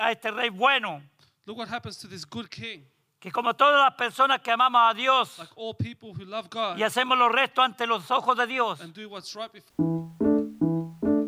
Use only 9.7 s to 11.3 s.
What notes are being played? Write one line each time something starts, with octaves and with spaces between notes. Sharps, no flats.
E3
A3 D4
E3
A3 D4